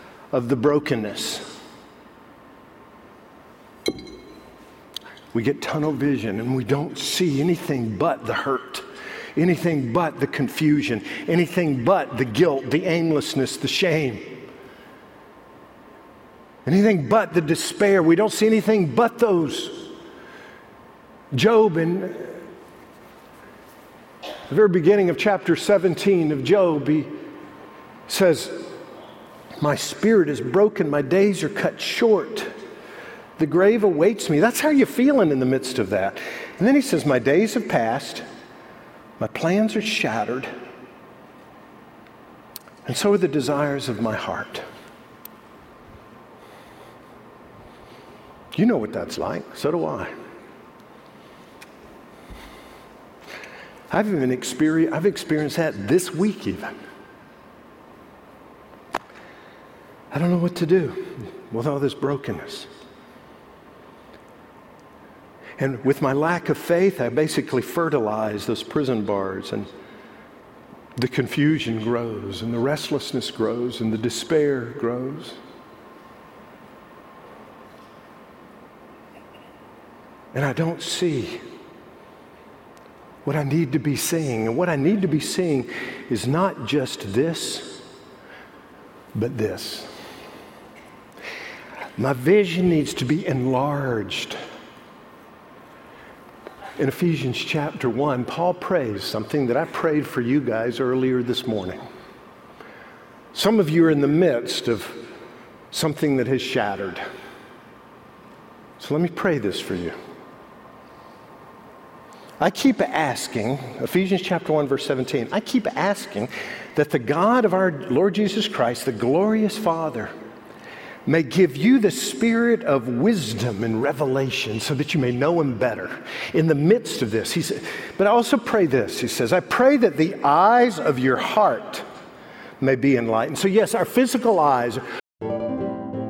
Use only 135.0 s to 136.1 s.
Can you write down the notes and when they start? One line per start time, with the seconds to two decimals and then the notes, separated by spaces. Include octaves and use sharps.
135.21 A2 G3 A4
135.30 D5
135.40 D5
135.49 C4
135.58 A2 G3
135.93 A2 C4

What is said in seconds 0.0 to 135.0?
of the brokenness, we get tunnel vision and we don't see anything but the hurt anything but the confusion, anything but the guilt, the aimlessness, the shame, anything but the despair. We don't see anything but those. Job, in the very beginning of chapter 17 of Job, he says, My spirit is broken, my days are cut short. The grave awaits me. That's how you're feeling in the midst of that. And then he says, My days have passed. My plans are shattered, and so are the desires of my heart. You know what that's like, so do I. I've even experienced, I've experienced that this week even. I don't know what to do with all this brokenness. And with my lack of faith, I basically fertilize those prison bars, and the confusion grows, and the restlessness grows, and the despair grows. And I don't see what I need to be seeing. And what I need to be seeing is not just this, but this. My vision needs to be enlarged. In Ephesians chapter 1, Paul prays something that I prayed for you guys earlier this morning. Some of you are in the midst of something that has shattered. So let me pray this for you. I keep asking, Ephesians chapter 1, verse 17, I keep asking that the God of our Lord Jesus Christ, the glorious Father, may give you the spirit of wisdom and revelation so that you may know him better in the midst of this. He said, but I also pray this. He says, I pray that the eyes of your heart may be enlightened. So, yes, our physical eyes